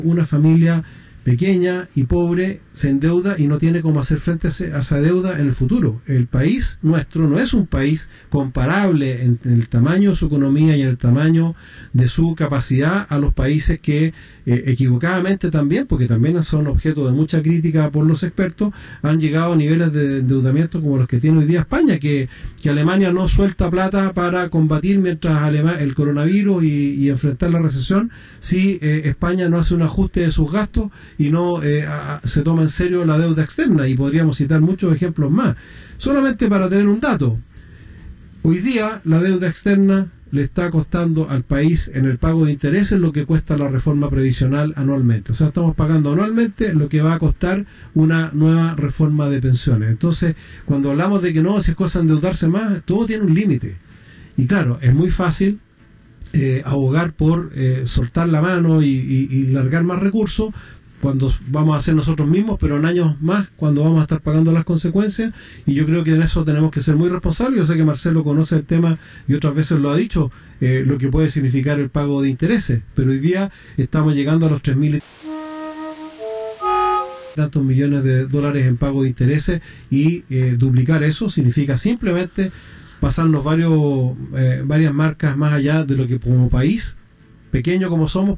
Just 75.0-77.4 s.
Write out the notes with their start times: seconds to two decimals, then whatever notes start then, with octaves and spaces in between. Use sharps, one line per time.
75.23 D#4
76.19 A4 E5
76.61 F#4 G#5 D#6
76.99 C5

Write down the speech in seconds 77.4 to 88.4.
tantos millones de dólares en pago de intereses y eh, duplicar eso significa simplemente pasarnos varios, eh, varias marcas más allá de lo que como país pequeño como somos,